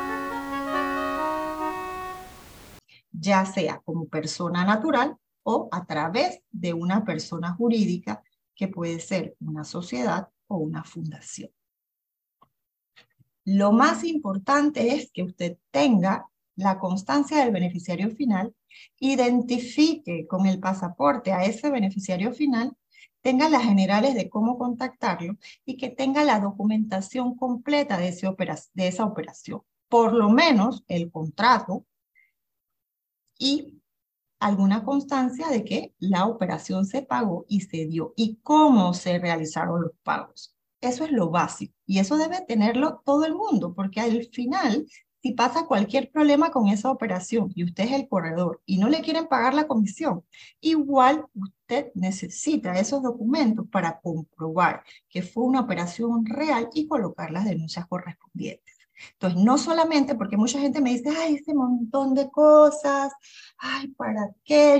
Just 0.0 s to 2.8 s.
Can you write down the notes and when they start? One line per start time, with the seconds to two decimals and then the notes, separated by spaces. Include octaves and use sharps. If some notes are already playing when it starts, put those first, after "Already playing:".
Already playing: C#4 F#4
0.09 A4
0.30 C#4 A#4
0.52 C#5
0.66 D#5
0.73 F#4 D5
0.96 D#5
1.17 D#4
1.60 F#4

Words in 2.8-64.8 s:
ya sea como persona natural o a través de una persona jurídica que puede ser una sociedad o una fundación. Lo más importante es que usted tenga la constancia del beneficiario final, identifique con el pasaporte a ese beneficiario final, tenga las generales de cómo contactarlo y que tenga la documentación completa de, de esa operación, por lo menos el contrato y alguna constancia de que la operación se pagó y se dio y cómo se realizaron los pagos. Eso es lo básico y eso debe tenerlo todo el mundo, porque al final, si pasa cualquier problema con esa operación y usted es el corredor y no le quieren pagar la comisión, igual usted necesita esos documentos para comprobar que fue una operación real y colocar las denuncias correspondientes. Entonces, no solamente porque mucha gente me dice, ay, ese montón de cosas, ay, ¿para qué?